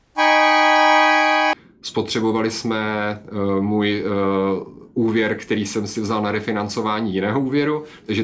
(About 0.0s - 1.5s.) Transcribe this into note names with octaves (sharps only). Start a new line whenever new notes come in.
D#4 G5 G#5 B5 C#6